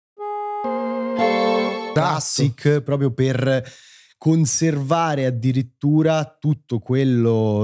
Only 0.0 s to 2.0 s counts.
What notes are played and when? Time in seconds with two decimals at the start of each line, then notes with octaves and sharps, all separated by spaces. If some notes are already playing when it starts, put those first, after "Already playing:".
0.19 G#4
0.64 A#3 C5
1.18 G3 A4 F5 C#6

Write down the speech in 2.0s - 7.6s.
esatto. Classic proprio per conservare addirittura tutto quello,